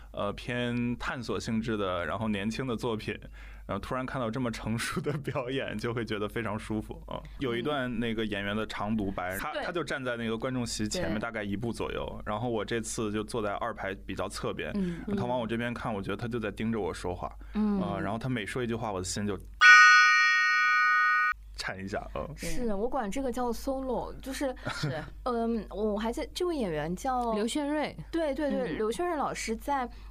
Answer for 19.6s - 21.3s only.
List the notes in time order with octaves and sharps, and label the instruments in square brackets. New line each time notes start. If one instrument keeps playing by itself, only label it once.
[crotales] D#6 F#6 A#6 C#7 D7 E7